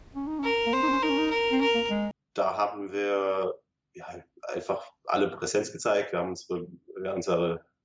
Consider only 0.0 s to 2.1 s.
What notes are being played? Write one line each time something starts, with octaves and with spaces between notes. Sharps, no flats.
C#4
D#4
C#4 A#4
A#3
C4 C5
D#4
C4
C#4
D#4 A#4
C#4
D#4
A#4
C4
C#4 A#4
A#3
G#3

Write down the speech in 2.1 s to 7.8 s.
da haben wir ja, einfach alle Präsenz gezeigt. Wir haben unsere, wir haben unsere